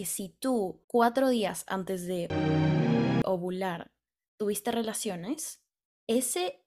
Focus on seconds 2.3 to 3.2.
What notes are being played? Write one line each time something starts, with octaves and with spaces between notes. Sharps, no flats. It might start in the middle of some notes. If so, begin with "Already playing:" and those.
Already playing: F#2 D#3 F#3 G5
C3 E3 G3 A#3 G#5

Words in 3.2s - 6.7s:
ovular tuviste relaciones, ese